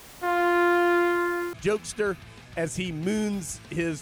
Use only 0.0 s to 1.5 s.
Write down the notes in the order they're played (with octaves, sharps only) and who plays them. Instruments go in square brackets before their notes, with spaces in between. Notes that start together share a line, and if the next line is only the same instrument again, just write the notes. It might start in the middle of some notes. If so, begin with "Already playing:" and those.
[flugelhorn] F4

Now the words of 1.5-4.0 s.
jokester as he moons his